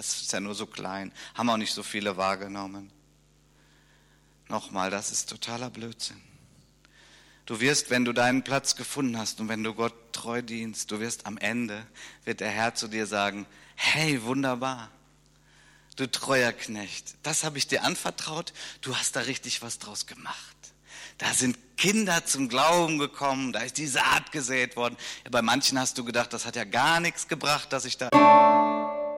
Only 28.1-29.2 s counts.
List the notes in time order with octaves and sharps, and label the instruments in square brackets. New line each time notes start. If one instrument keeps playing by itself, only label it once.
[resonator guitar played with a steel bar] A3 D4 C#5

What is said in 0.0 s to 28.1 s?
Das ist ja nur so klein, haben auch nicht so viele wahrgenommen. Nochmal, das ist totaler Blödsinn. Du wirst, wenn du deinen Platz gefunden hast und wenn du Gott treu dienst, du wirst am Ende, wird der Herr zu dir sagen, hey, wunderbar, du treuer Knecht, das habe ich dir anvertraut, du hast da richtig was draus gemacht. Da sind Kinder zum Glauben gekommen, da ist die Saat gesät worden. Ja, bei manchen hast du gedacht, das hat ja gar nichts gebracht, dass ich da